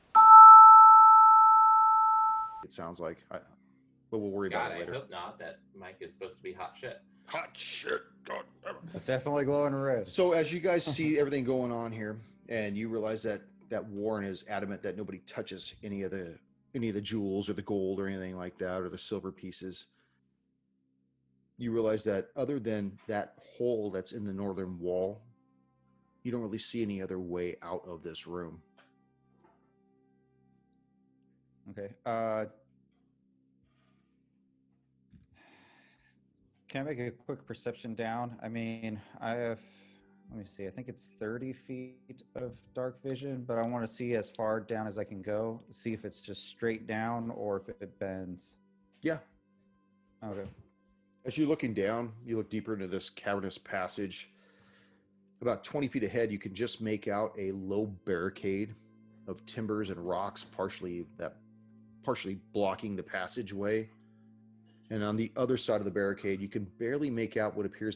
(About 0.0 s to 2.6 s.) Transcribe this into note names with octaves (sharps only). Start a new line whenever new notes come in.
A5 E6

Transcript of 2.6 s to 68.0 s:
It sounds like, I, but we'll worry God, about it later. I hope not. That mic is supposed to be hot shit. Hot shit. God. damn. It's definitely glowing red. So as you guys see everything going on here, and you realize that that Warren is adamant that nobody touches any of the any of the jewels or the gold or anything like that or the silver pieces, you realize that other than that hole that's in the northern wall, you don't really see any other way out of this room. Okay. Uh, can I make a quick perception down? I mean, I have. Let me see. I think it's 30 feet of dark vision, but I want to see as far down as I can go. See if it's just straight down or if it bends. Yeah. Okay. As you're looking down, you look deeper into this cavernous passage. About 20 feet ahead, you can just make out a low barricade of timbers and rocks, partially that partially blocking the passageway. And on the other side of the barricade, you can barely make out what appears